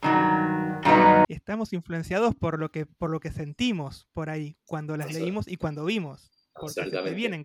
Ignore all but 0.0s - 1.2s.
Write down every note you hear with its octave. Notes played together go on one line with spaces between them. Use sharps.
G2 D#3 F#3
G2 D#3 F#3 B3 D#4